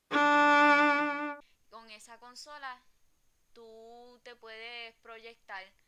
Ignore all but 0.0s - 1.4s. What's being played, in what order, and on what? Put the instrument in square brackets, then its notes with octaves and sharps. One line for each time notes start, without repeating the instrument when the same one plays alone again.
[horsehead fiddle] D4